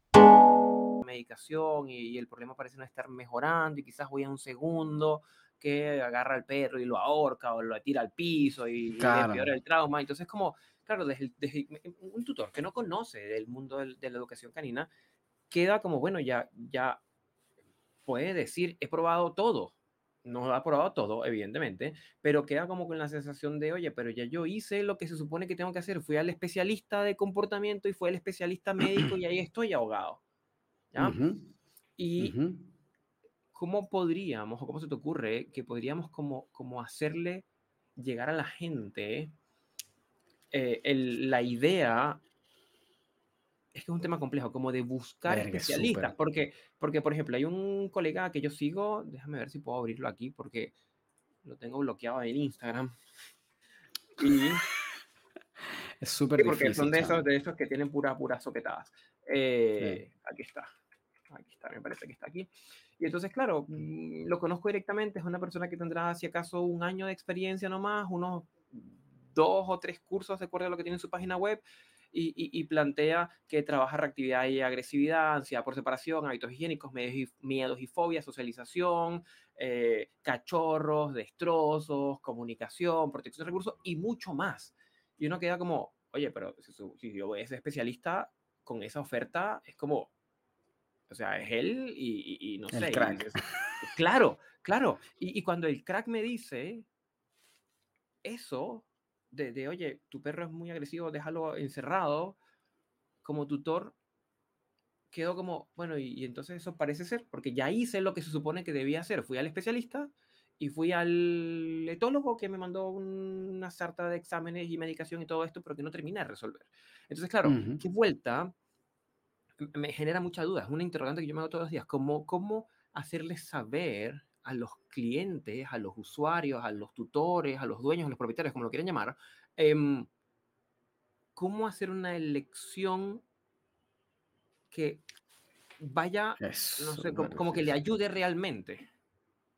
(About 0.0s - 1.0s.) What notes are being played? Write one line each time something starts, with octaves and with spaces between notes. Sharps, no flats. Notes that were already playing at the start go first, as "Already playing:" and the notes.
G#3 B3 D4 C#5